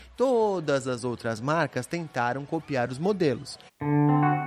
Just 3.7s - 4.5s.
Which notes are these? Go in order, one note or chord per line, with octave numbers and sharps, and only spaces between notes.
D3
C4
F#4